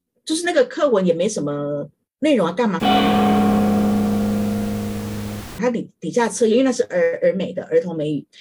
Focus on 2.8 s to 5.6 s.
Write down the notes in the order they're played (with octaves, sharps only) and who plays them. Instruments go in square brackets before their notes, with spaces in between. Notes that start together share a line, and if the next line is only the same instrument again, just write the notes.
[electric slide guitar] G#2 G#3 A#3 C#4 F#5